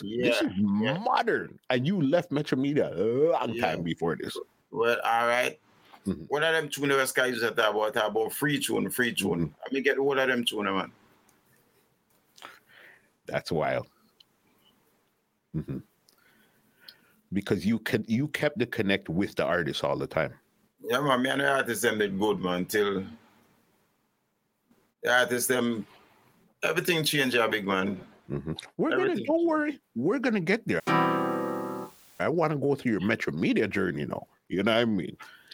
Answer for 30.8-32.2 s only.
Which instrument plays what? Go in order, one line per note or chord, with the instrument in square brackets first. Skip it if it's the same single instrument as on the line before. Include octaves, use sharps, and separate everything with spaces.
[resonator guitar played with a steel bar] B2 E3 G3 C4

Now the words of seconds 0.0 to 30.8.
this is yeah. modern. And you left Metro Media a long Yeah. time before this. Well, all right. Mhm. One of them tune where Sky Juice talk about, talk about free tune, free tune. Mm-hmm. Get all of them tune, man. That's wild. Mhm. Because you could you kept the connect with the artist all the time. Yeah, man, me and the artists them did good, man, till the artists them everything changed a big man. Mhm. We're gonna don't worry, we're gonna get there.